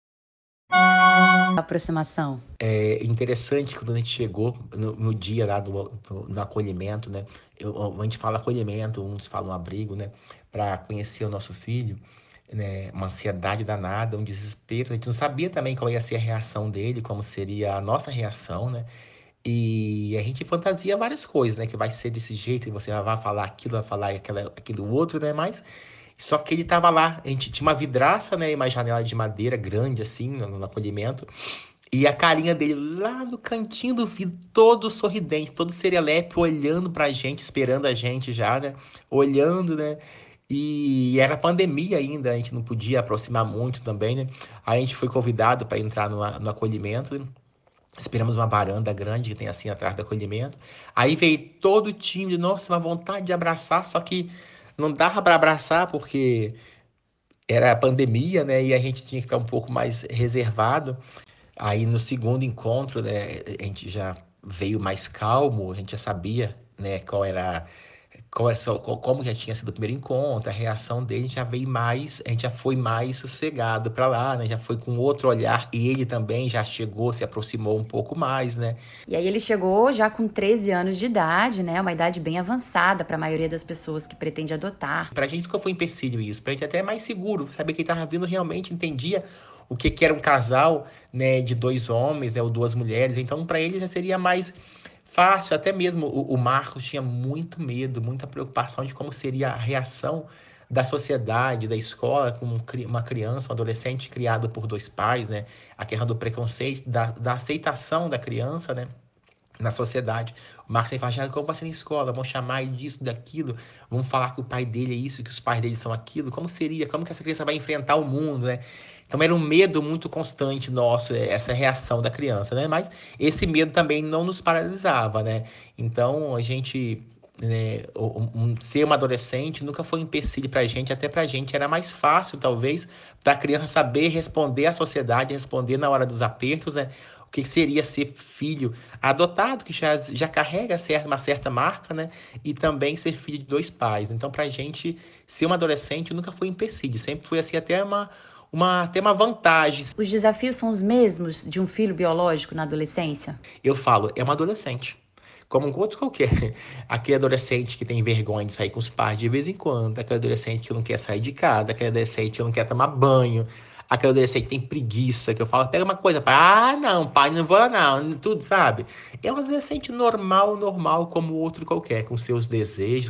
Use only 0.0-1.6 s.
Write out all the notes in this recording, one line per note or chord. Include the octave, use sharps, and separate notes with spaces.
F#3 F#5 C#6